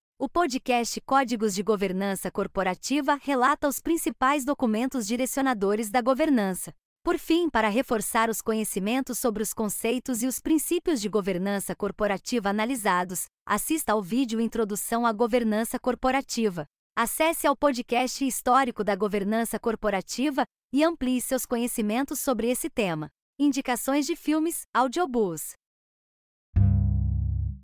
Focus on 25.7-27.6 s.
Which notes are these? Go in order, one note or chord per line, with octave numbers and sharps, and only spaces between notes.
C#2 G2